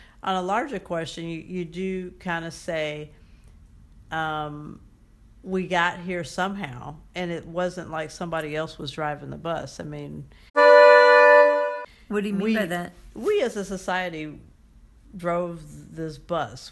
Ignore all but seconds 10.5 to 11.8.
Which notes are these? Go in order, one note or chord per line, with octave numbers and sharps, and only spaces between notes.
D4 B4 D5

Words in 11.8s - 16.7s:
what do you mean we, by that? We as a society drove this bus.